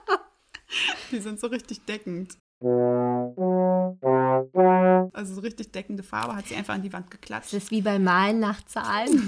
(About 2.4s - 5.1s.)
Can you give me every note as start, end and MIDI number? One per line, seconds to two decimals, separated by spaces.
2.64 3.27 47
3.39 3.87 54
4.05 4.38 48
4.57 5.01 54